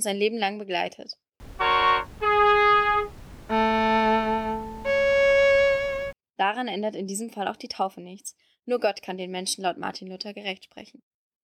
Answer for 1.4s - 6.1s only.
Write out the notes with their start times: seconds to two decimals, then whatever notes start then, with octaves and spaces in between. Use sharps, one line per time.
1.60 D4 F#4 A#4 C5 C#5 C#6
2.23 G#4
3.51 A3
4.86 C#5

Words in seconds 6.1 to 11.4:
Daran ändert in diesem Fall auch die Taufe nichts. Nur Gott kann den Menschen laut Martin Luther gerecht sprechen.